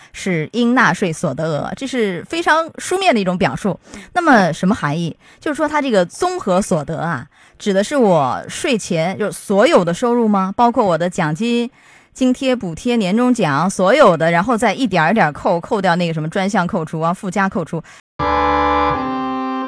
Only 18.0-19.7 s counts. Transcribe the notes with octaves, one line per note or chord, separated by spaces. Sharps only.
D2 D3 B4 G#5 C6 D6
C4 G4